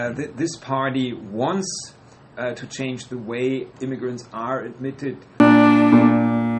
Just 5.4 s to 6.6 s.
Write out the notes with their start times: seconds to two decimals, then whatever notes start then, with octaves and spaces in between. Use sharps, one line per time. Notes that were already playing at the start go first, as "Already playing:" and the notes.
Already playing: A#2 D4
5.92 A#2